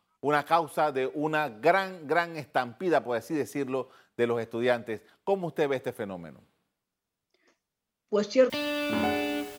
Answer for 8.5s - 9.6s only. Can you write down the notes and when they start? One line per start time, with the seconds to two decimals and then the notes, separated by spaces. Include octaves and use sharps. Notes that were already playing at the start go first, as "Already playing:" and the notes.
8.54 D4
8.89 F#2 A2
9.03 G#4 F#5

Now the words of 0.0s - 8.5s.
una causa de una gran, gran estampida, por así decirlo, de los estudiantes. ¿Cómo usted ve este fenómeno? Pues